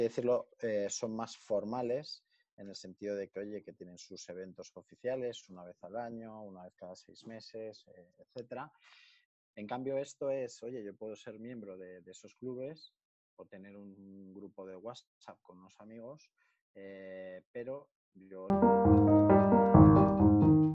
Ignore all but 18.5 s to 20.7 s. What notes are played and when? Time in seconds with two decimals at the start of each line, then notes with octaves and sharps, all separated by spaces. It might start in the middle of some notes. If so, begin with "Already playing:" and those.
Already playing: G3
18.62 A#3
18.85 G#2
19.07 D#4
19.29 G3
19.52 A#3
19.74 G#1
19.96 G3
20.20 G#2
20.42 D#3